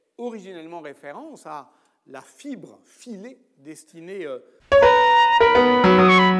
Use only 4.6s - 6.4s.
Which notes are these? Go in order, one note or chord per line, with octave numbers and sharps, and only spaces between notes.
C#5
B4 A#5
A#4 B5
B3
F#3
F#3 D#6
C#6
B5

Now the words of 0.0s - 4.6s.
originellement référence à la fibre filée destinée euh,